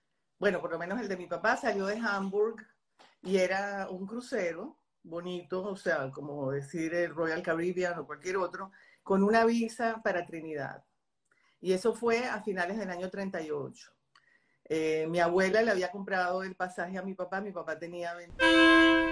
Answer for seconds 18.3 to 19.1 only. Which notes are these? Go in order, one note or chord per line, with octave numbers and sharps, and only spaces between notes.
E4 C5